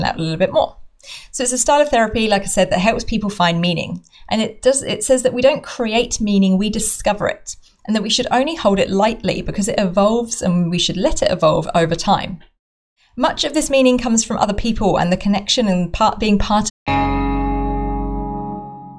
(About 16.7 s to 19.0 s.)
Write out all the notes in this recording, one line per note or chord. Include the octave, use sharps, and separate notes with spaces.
F#1 C#3 F#3 G#3 D#4 G#5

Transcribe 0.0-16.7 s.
out a little bit more. So it's a style of therapy, like I said, that helps people find meaning. And it does it says that we don't create meaning, we discover it and that we should only hold it lightly because it evolves and we should let it evolve over time. Much of this meaning comes from other people and the connection and part, being part